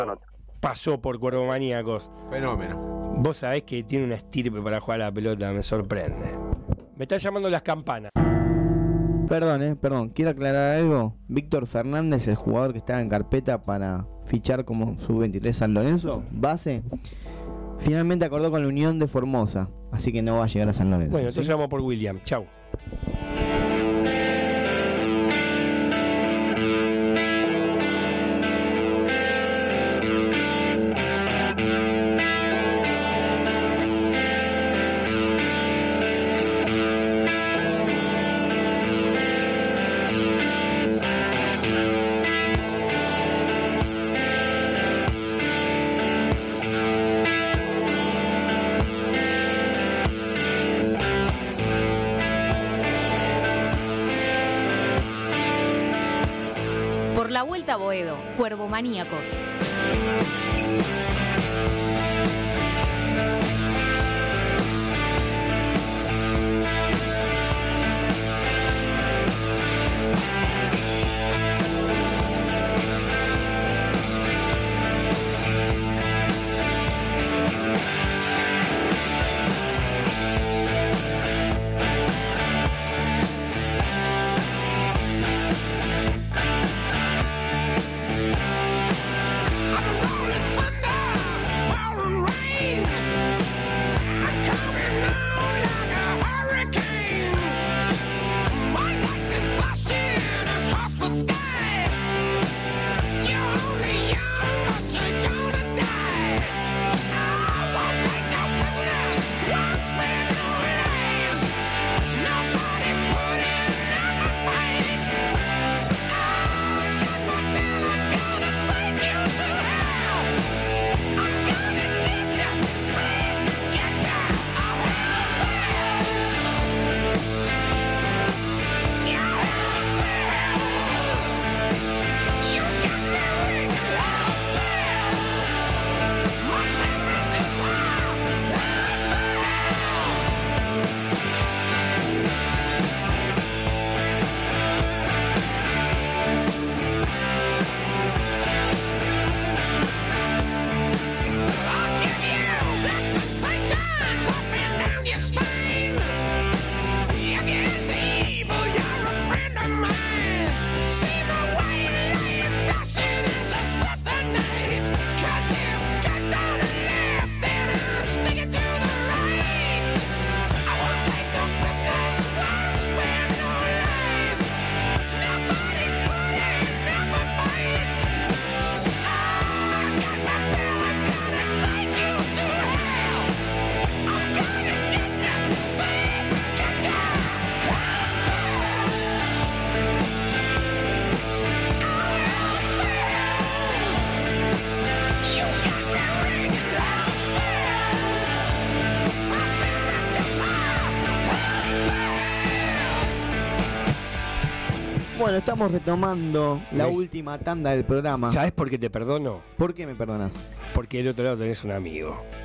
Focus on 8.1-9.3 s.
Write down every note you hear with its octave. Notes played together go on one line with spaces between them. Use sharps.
G1 A#2 E3